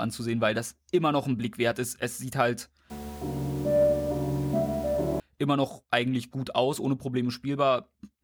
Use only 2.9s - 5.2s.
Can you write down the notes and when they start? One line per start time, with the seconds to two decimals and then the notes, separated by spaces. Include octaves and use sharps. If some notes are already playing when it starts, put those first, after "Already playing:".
Already playing: D2
3.21 C#3 F#3 A#3 D4
3.65 D2 D5
4.09 C#3 F#3 A#3 D4
4.53 D2 E5
4.83 D5
4.98 D3 F#3 C#4 E4